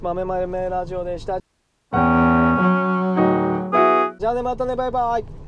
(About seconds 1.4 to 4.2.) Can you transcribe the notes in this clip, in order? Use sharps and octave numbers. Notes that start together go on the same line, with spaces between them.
E2 C#4 F#5 G5
F#3
D1 D#4 F#4
B3 E4 F#4 G#4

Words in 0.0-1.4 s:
豆豆ラジオでした。